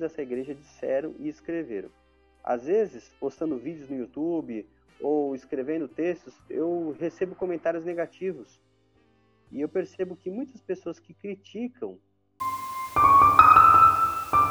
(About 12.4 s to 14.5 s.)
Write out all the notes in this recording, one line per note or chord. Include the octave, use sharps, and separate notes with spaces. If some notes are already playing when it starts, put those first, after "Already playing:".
Already playing: C6
D6
C#6
D6
D#6
E6
E6
D6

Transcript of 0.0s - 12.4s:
dessa igreja disseram e escreveram. Às vezes, postando vídeos no YouTube ou escrevendo textos, eu recebo comentários negativos. E eu percebo que muitas pessoas que criticam